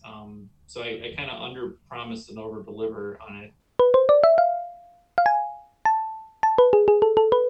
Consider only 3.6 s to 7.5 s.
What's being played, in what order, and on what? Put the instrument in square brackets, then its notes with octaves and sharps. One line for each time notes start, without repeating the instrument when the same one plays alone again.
[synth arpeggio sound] B4
C5
D5
E5
F5
F5
G#5
A5
A5
B4
G#4
G#4
A4
A4
B4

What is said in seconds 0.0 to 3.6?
Um, so I, I kind of under promise and over deliver on it.